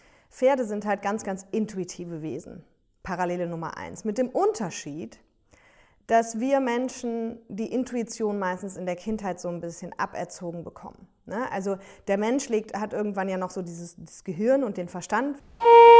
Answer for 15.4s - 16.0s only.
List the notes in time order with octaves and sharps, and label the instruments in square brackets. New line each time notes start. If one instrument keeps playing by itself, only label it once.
[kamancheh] A#4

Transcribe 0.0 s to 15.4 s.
Pferde sind halt ganz, ganz intuitive Wesen. Parallele Nummer eins. Mit dem Unterschied, dass wir Menschen die Intuition meistens in der Kindheit so ein bisschen aberzogen bekommen. Ne? Also der Mensch legt, hat irgendwann ja noch so dieses, dieses Gehirn und den Verstand,